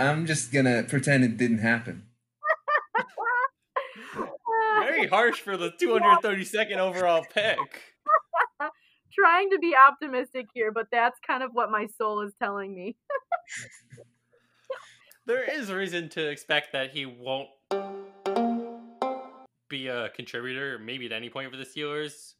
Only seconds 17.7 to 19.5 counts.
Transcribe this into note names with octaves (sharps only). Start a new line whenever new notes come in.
G3
G3
A#3
C4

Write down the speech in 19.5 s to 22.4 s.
be a contributor, maybe at any point for the Steelers.